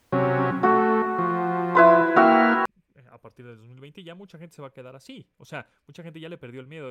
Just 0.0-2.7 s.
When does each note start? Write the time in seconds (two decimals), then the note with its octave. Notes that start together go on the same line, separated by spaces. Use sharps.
0.12 C3 F#3 C#4
0.63 A3 F#4
1.18 F3
1.75 E4 B4 C6
2.16 A#3 E4 F#4 E5 G5 F6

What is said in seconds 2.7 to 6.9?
a partir del 2020 y ya mucha gente se va a quedar así. O sea, mucha gente ya le perdió el miedo.